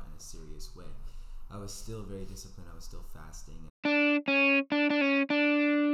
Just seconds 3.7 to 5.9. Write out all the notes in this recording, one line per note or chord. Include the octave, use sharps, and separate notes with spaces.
D4
C#4
D4
D4
C#4
D4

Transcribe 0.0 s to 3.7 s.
in a serious way. I was still very disciplined. I was still fasting